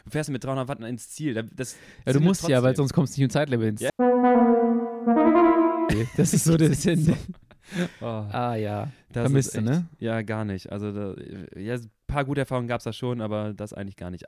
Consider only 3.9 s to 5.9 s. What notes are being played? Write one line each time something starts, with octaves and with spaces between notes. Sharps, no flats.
B3
B3
A#3
A#3
D#4
E4
F4
E4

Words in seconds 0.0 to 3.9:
Du fährst mit 300 Watt ins Ziel. Da- Das Ja, du musst ja, weil sonst kommst du nicht im Zeitlimit ins Ja.